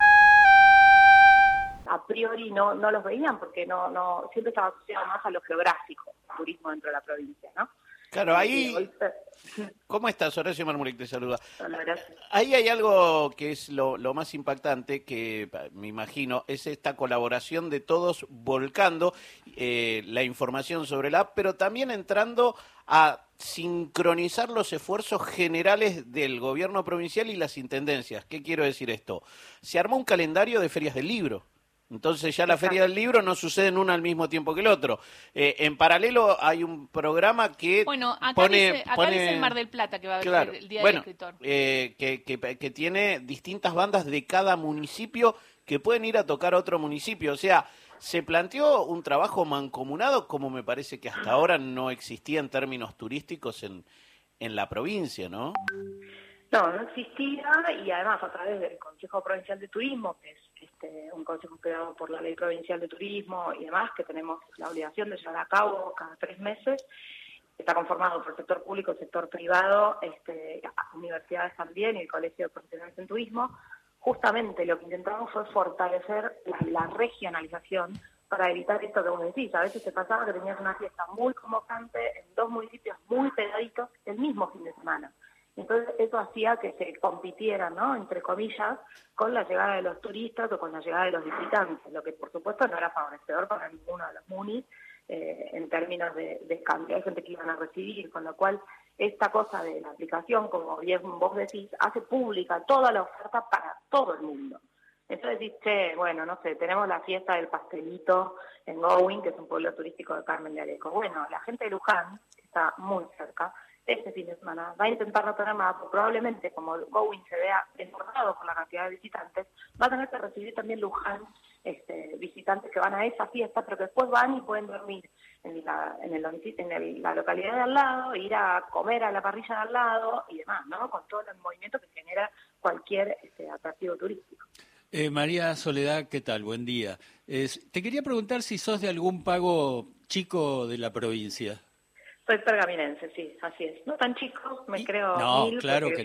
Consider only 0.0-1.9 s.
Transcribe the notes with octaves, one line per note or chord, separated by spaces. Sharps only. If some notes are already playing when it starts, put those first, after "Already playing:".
G#5
G5